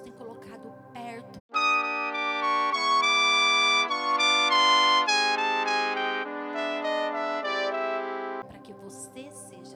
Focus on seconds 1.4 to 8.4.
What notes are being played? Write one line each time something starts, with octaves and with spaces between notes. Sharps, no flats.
A#3 D4 G4 D#6
D#6
D6
C#6
G#3 B3 E4 C#6
D6
B3 D4 F4 C#6
D6
C6
G#3 C4 D#4 G4 G#5
A5
G#5
G5
G#3 B3 D4
E5
D#5
E5
G#3 C4 E4 G4 D5
E5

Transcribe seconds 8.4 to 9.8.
para que você seja